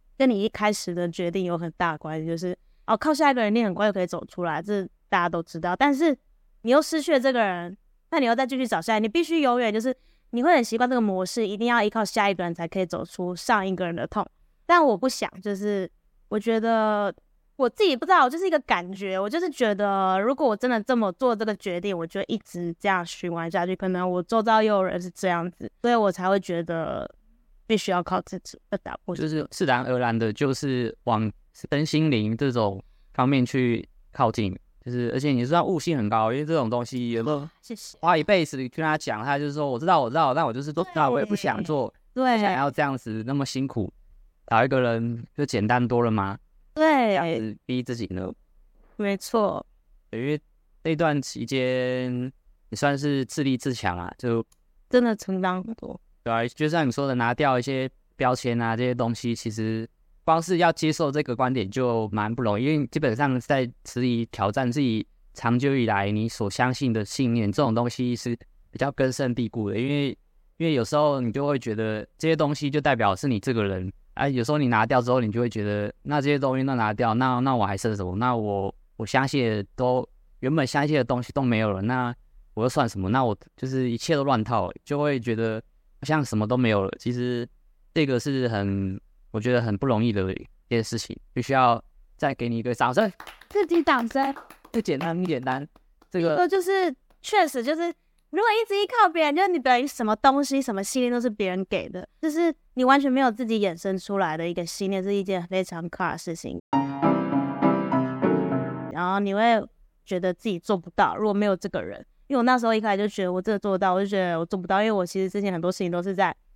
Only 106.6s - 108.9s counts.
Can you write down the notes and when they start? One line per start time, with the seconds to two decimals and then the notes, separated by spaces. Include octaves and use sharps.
106.73 C#3 A#5
107.02 E3 G3 C4
107.32 C#3
107.62 E3 G3 C4
107.92 C3 B5
108.22 D#3 F#3 A3 C#4
108.52 C3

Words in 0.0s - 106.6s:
跟你一开始的决定有很大关系，就是哦，靠下一个人，你很快就可以走出来，这大家都知道。但是你又失去了这个人，那你又再继续找下来，你必须永远就是你会很习惯这个模式，一定要依靠下一个人才可以走出上一个人的痛。但我不想，就是我觉得我自己不知道，我就是一个感觉，我就是觉得，如果我真的这么做这个决定，我就一直这样循环下去，可能我周遭又有人是这样子，所以我才会觉得必须要靠自己的打破，就是自然而然的，就是往身心灵这种方面去靠近。就是，而且你知道悟性很高，因为这种东西有没有？谢谢。花一辈子跟他讲，他就是说我知道，我知道，但我就是做不到，我也不想做，对，想要这样子那么辛苦，找一个人就简单多了吗？对，逼自己呢？没错。因为那段期间你算是自立自强啊，就真的成长很多。对啊，就像你说的，拿掉一些标签啊，这些东西其实。光是要接受这个观点就蛮不容易，因为基本上在迟疑挑战自己长久以来你所相信的信念，这种东西是比较根深蒂固的。因为因为有时候你就会觉得这些东西就代表是你这个人啊，有时候你拿掉之后，你就会觉得那这些东西都拿掉，那那我还剩什么？那我我相信的都原本相信的东西都没有了，那我又算什么？那我就是一切都乱套，就会觉得好像什么都没有了。其实这个是很。我觉得很不容易的一件事情，必须要再给你一个掌声，自己掌声，不 简单，很简单。这个就是确实就是，如果一直依靠别人，就是你等于什么东西、什么信念都是别人给的，就是你完全没有自己衍生出来的一个信念，是一件非常可怕的事情。